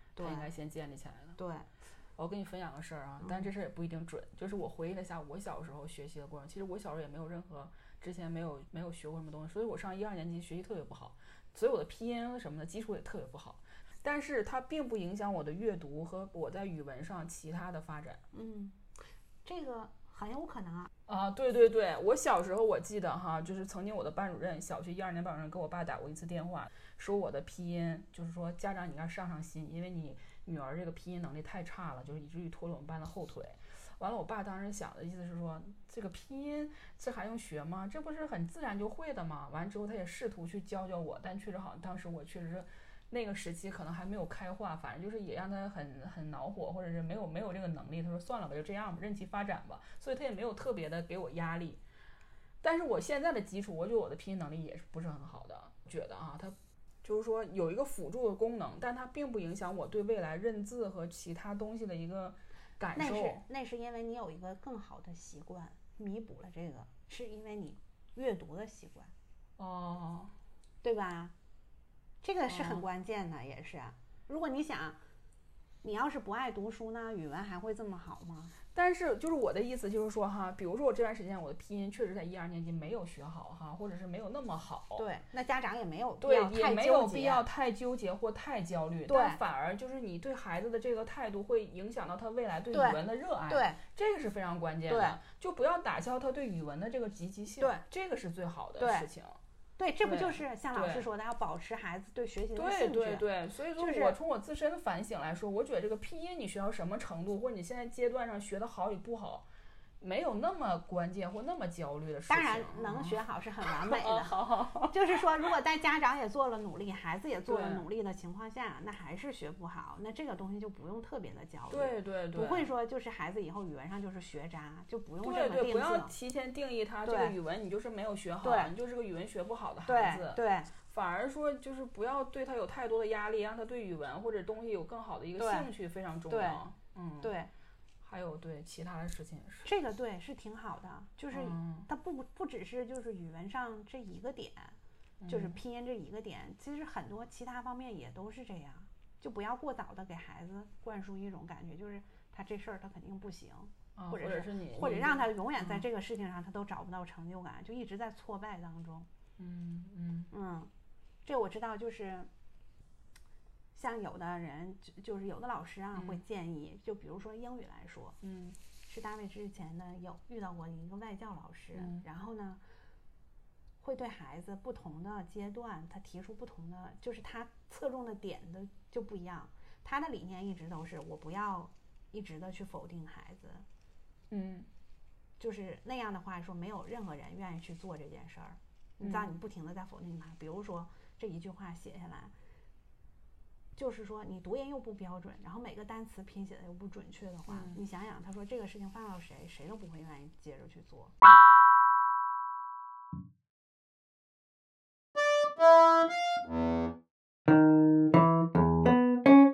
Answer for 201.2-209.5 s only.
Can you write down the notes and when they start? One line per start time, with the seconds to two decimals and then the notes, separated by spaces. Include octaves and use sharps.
201.22 B5 C#6 E6 F#6 G6
205.16 D5
205.59 E4
206.09 F5
206.46 E2
207.48 D#3
208.14 E3
208.55 E2
208.86 B3
209.26 C#4